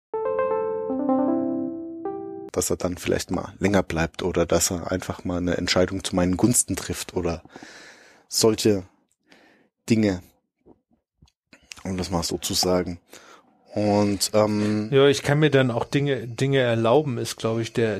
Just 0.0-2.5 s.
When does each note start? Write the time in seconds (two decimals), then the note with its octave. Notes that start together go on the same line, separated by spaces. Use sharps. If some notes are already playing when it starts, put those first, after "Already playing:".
0.14 A4
0.25 C5
0.39 C5
0.51 A4
0.90 C4
0.99 D4
1.09 C4
1.19 D4
1.28 E4
2.05 G4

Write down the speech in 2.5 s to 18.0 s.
dass er dann vielleicht mal länger bleibt oder dass er einfach mal eine Entscheidung zu meinen Gunsten trifft oder solche Dinge, um das mal so zu sagen. Und ähm, Ja, ich kann mir dann auch Dinge, Dinge erlauben, ist, glaube ich, der,